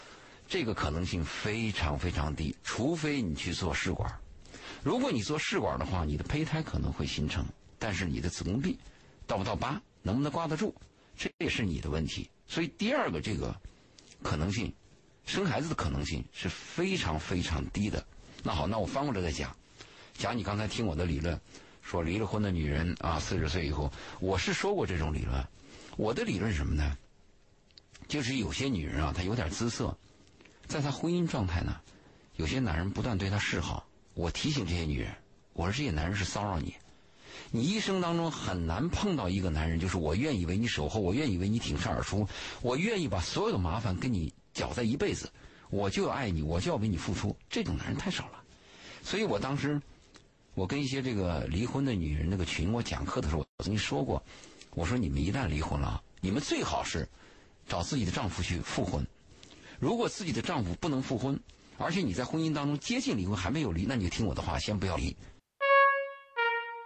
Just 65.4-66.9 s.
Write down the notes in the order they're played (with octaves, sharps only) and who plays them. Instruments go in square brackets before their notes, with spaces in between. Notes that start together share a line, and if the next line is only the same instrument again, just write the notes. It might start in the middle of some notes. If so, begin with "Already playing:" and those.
[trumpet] C#5
A#4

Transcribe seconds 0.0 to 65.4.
这个可能性非常非常低，除非你去做试管。如果你做试管的话，你的胚胎可能会形成，但是你的子宫壁到不到疤，能不能挂得住，这也是你的问题。所以第二个这个可能性，生孩子的可能性是非常非常低的。那好，那我翻过来再讲，讲你刚才听我的理论，说离了婚的女人啊，四十岁以后，我是说过这种理论。我的理论是什么呢？就是有些女人啊，她有点姿色，在她婚姻状态呢，有些男人不断对她示好。我提醒这些女人，我说这些男人是骚扰你，你一生当中很难碰到一个男人，就是我愿意为你守候，我愿意为你挺身而出，我愿意把所有的麻烦跟你搅在一辈子，我就要爱你，我就要为你付出，这种男人太少了。所以我当时，我跟一些这个离婚的女人那个群，我讲课的时候，我曾经说过，我说你们一旦离婚了，你们最好是找自己的丈夫去复婚，如果自己的丈夫不能复婚。而且你在婚姻当中接近离婚还没有离，那你就听我的话，先不要离，